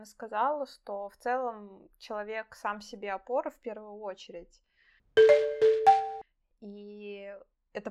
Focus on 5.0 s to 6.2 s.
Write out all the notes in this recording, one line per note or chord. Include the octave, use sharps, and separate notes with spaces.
A4
D5
A4
G5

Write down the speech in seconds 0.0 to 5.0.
сказала, что в целом человек сам себе опора в первую очередь.